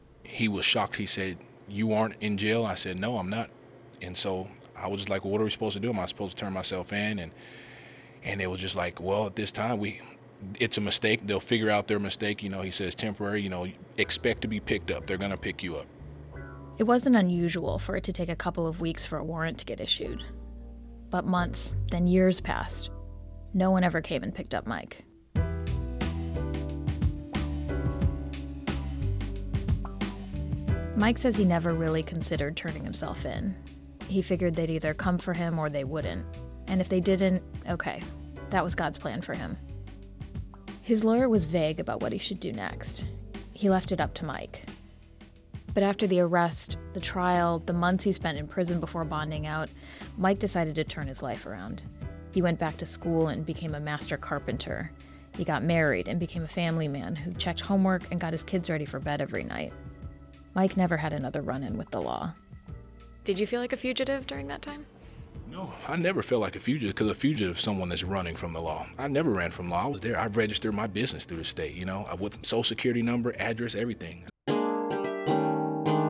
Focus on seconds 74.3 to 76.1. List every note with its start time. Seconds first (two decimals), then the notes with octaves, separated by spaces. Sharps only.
74.48 G#3 A#3 D4 G#4
74.91 G3 G4
75.04 E5
75.27 D#3 G3 A3 C#4
75.86 D#3 G#3 A3 D4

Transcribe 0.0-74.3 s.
He was shocked. He said, You aren't in jail? I said, No, I'm not. And so I was just like, well, What are we supposed to do? Am I supposed to turn myself in? And and it was just like, Well, at this time, we it's a mistake. They'll figure out their mistake. You know, he says temporary, you know, expect to be picked up. They're going to pick you up. It wasn't unusual for it to take a couple of weeks for a warrant to get issued. But months, then years passed. No one ever came and picked up Mike. Mike says he never really considered turning himself in. He figured they'd either come for him or they wouldn't. And if they didn't, okay, that was God's plan for him. His lawyer was vague about what he should do next. He left it up to Mike. But after the arrest, the trial, the months he spent in prison before bonding out, Mike decided to turn his life around. He went back to school and became a master carpenter. He got married and became a family man who checked homework and got his kids ready for bed every night. Mike never had another run in with the law. Did you feel like a fugitive during that time? No, I never felt like a fugitive because a fugitive is someone that's running from the law. I never ran from law. I was there. I registered my business through the state, you know, with social security number, address, everything.